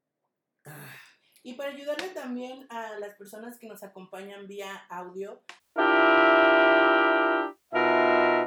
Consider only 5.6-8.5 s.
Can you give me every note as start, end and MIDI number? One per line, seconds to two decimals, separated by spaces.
5.77 7.46 62
5.77 7.46 64
5.77 7.46 65
5.77 7.46 67
5.77 7.46 70
5.77 7.46 76
7.73 8.41 47
7.73 8.41 63
7.73 8.41 65
7.73 8.41 70
7.73 8.41 76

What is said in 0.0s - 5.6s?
Y para ayudarle también a las personas que nos acompañan vía audio,